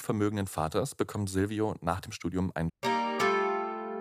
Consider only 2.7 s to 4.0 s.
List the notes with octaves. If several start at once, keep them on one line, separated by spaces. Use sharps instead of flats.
G3 A#3 D#4
G3 A3 F4 A4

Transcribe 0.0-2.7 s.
vermögenden Vaters bekommt Silvio nach dem Studium einen